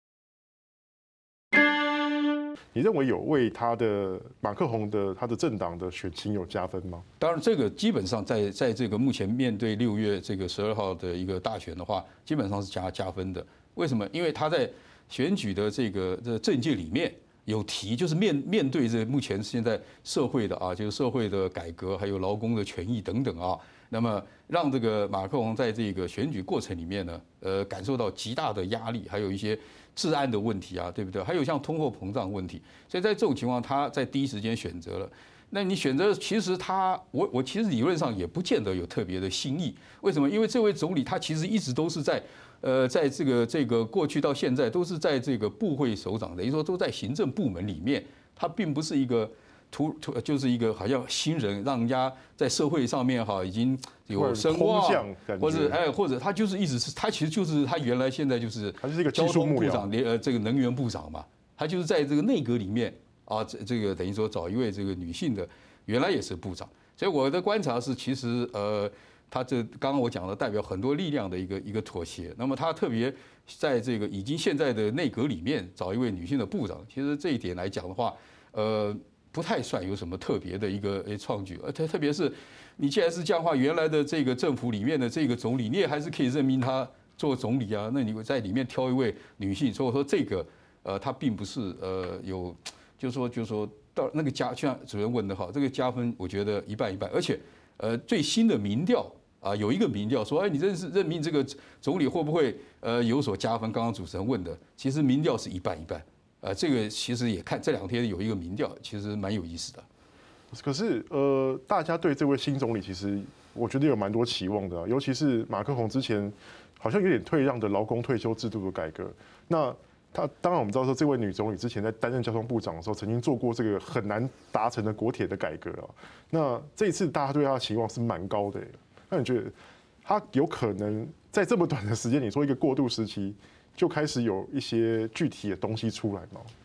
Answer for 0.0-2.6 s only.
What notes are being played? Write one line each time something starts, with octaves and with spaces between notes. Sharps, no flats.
D4 G#6 A6 C7